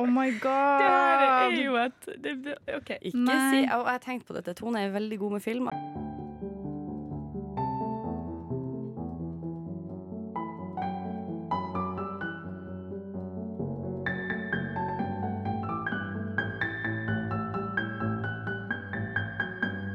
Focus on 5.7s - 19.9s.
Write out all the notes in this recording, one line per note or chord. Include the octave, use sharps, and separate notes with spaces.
D3 G5
D2
D2
G3
D3
D2
D2
G3
C3 A5
A3
E2
E3
C3
A3
E2
E3
E3
F#2
F#2
A3
E3 B5
F#2
F#5
F#2 G5
A3
E3
F#2 B5
F#2 D6
G3 E6
E3 F#6
F#2
F#2
G3
F#2
A3
F#1
F#3
F#2 A6
A3 A6
F#1 G6
F#3 A5
A5
G2 G5
A3 F#5
A1 G5
E6
E3 D6
G6
G2 F#6
A3
A1 G6
E3 A6
A2 A6
A1 F#6
A1 E6
G3 E6
A2 G6
A1 E6
A1 F#6
G3 F#6
G2 G6
A1 A6
A1 G6
F#3 G6
G2 G6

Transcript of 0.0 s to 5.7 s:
Oh my god! Det er jo et det, OK. Ikke Nei. si, og jeg har tenkt på dette. Tone er veldig god med film.